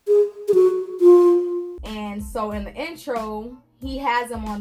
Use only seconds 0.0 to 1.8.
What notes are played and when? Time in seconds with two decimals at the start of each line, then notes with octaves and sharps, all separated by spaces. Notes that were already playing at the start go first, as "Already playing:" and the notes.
0.08 G#4
0.48 G#4
0.54 F#4
1.01 F4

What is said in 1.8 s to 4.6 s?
and so in the intro, he has him on